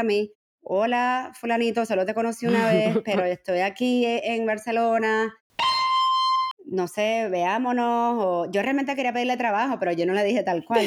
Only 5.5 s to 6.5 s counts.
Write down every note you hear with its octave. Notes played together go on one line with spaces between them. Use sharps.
A#5 C6